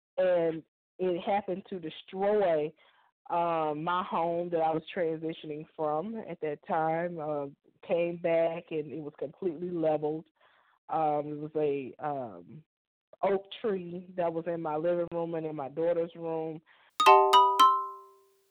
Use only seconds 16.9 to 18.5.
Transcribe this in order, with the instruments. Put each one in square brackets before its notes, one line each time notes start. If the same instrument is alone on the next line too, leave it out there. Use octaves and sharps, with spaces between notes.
[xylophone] D#6
G4 D#5 F#5 A5 C6
B5 D#6
C6 E6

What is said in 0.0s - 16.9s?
And it happened to destroy um, my home that I was transitioning from at that time. Uh, came back and it was completely leveled. Um, it was a um, oak tree that was in my living room and in my daughter's room,